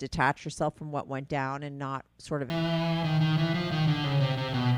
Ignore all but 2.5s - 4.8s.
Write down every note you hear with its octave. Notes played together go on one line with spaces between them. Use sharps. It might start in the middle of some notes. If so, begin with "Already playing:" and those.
Already playing: E3
D#3
D#3
E3
F3
D#3
D3
C#3
C3
C3
B2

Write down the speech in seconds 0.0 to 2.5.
detach yourself from what went down and not sort of